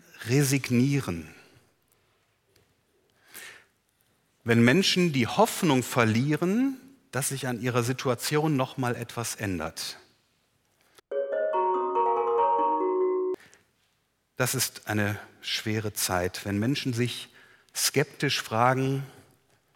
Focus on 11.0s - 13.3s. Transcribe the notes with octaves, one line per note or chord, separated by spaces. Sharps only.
G#4 C#5
C5 D#5
F#4 A#5 C#6
C#4 C6 D#6
A#4 A#5 C#6
F5 G#5
A#4 G#5 C6
C6 D#6
C#5 A#5 C#6
D#4 A#5 C#6
F#4
F#4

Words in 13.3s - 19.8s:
Das ist eine schwere Zeit, wenn Menschen sich skeptisch fragen,